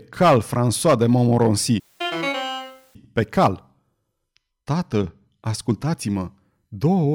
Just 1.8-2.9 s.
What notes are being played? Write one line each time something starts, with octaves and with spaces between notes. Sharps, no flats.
F4
E3
C#4
C4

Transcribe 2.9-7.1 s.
pe cal! Tată, ascultați-mă, două